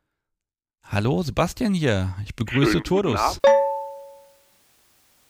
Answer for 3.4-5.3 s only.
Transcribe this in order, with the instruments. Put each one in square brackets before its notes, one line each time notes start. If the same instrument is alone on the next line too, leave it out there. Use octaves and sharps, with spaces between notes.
[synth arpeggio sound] C#5 A5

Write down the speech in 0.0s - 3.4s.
Hallo, Sebastian hier. Ich begrüße Schönen Turdus.